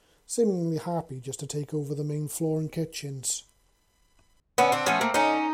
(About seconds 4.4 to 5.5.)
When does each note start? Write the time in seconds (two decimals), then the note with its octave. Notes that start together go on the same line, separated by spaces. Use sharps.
4.58 D3 B3 C#4
4.72 C4 D4
4.86 F3 A3 B3 C#4
5.01 A#3 C4
5.14 D3 C#4 D#4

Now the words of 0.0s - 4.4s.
seemingly happy just to take over the main floor and kitchens